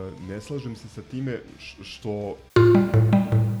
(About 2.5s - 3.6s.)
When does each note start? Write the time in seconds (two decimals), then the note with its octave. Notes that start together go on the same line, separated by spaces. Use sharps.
2.56 A2 F4
2.75 G3
2.94 A2
3.13 G3
3.32 A2